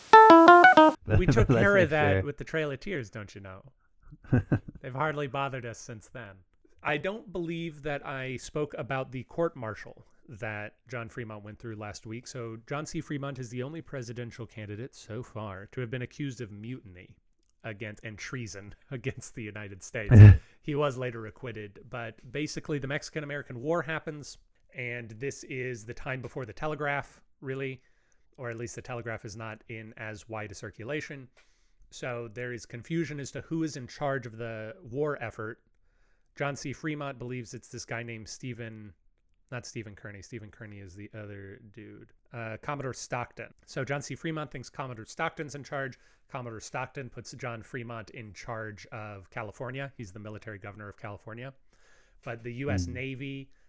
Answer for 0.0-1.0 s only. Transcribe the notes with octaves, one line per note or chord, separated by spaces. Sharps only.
A4
E4
F4
F#5
D#4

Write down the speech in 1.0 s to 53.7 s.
we took care of that sure. with the Trail of Tears, don't you know? They've hardly bothered us since then. I don't believe that I spoke about the court martial that John Fremont went through last week. So, John C. Fremont is the only presidential candidate so far to have been accused of mutiny against and treason against the United States. he was later acquitted, but basically, the Mexican American War happens, and this is the time before the telegraph, really, or at least the telegraph is not in as wide a circulation. So there is confusion as to who is in charge of the war effort. John C. Fremont believes it's this guy named Stephen, not Stephen Kearny. Stephen Kearny is the other dude. Uh, Commodore Stockton. So John C. Fremont thinks Commodore Stockton's in charge. Commodore Stockton puts John Fremont in charge of California. He's the military governor of California. But the U.S. Navy